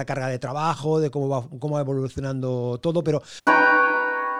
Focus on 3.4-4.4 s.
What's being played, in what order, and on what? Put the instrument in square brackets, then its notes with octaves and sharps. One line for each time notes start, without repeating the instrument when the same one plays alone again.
[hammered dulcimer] B4 C#5 G5 A#5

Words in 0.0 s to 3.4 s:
carga de trabajo, de cómo va, cómo va evolucionando todo, pero